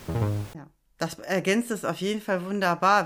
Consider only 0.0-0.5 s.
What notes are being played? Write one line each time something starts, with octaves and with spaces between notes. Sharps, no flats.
E2
A#2
G#2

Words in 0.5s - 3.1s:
Das ergänzt es auf jeden Fall wunderbar.